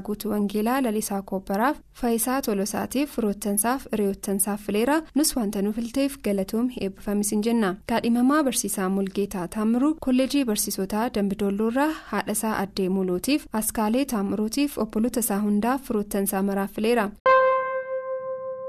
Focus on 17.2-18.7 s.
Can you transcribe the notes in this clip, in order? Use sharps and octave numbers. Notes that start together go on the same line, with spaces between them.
C5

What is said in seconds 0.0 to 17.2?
guutuu wangeelaa lalisaa koobbaraaf faayisaa tolosaatiif firoottansaaf hiriyoottansaaf fileera nus wanta nu filteef galatoom eebbifamis hin jenna kaadhimamaa barsiisaa mulgeetaa taamiruu kolleejii barsiisotaa dambidoolloorraa haadhasaa addee mulootiif askaalee taamiruutiif obboloota isaa hundaaf firoottansaa maraaf fileera